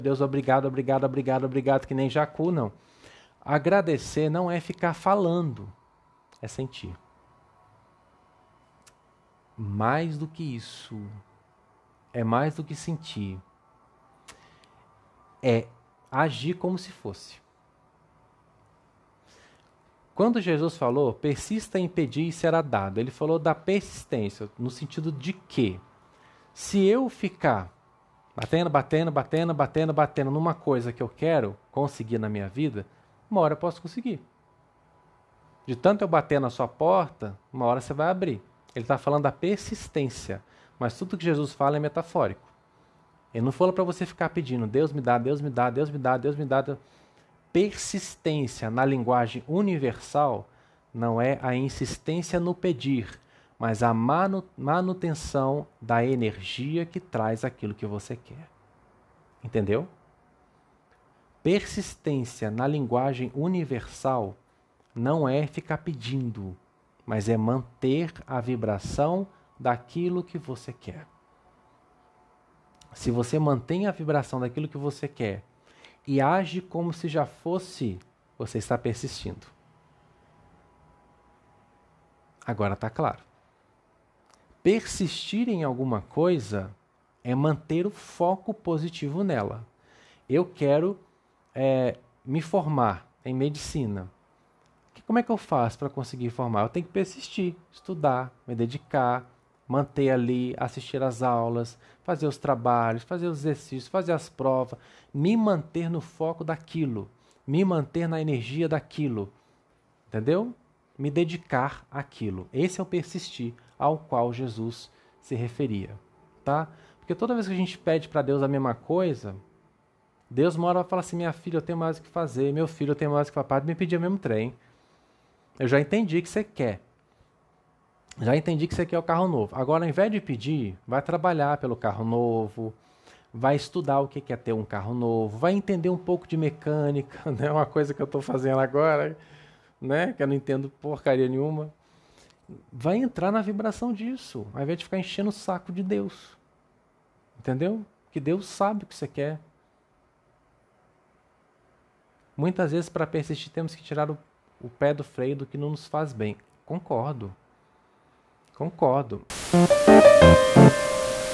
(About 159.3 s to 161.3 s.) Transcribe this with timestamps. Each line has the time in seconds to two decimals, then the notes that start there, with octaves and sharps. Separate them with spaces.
159.53 F3
159.70 D5
159.87 A3 D4 G4 D#5
160.00 D#5
160.05 D5
160.22 E2 C5
160.56 C#3 F3 A3